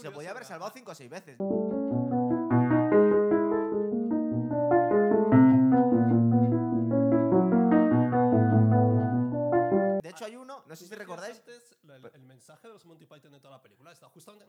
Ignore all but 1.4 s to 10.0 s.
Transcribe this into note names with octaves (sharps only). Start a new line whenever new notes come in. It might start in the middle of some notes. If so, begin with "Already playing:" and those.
Already playing: G3
A3
C#4
B2
B3
E4
B2
D#4
G#3
G#3
E4
A4
G#3
A#3
D#4
B2
D4
F4
G#3
A3
C3
C3
B3
A#2
A#2
B3
E4
A#2
C#4
E4
F#3
A#3
D#4
B2
B3
A2
A2
B3
B2
B2
D4
F4
G3